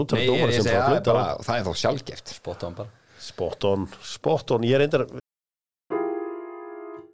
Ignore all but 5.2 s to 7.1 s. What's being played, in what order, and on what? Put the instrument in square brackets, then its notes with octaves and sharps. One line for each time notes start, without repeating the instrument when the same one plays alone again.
[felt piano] E4 F4 G4 G#4 A#4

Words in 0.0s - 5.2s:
ég, ég bara það, er það er þá sjálfgeft. Spotta hann bara. Spot on, spot on, ég er reyndar